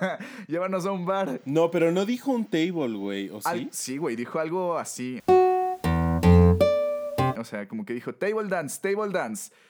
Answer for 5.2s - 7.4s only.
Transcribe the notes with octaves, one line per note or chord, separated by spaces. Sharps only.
F#4
E2
F2
D5
C3